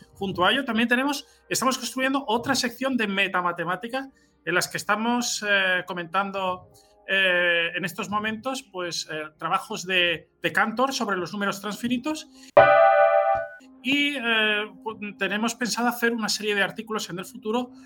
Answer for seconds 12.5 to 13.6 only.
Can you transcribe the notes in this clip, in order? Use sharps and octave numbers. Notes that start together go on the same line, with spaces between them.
D5 E5 G5 D#6 F#6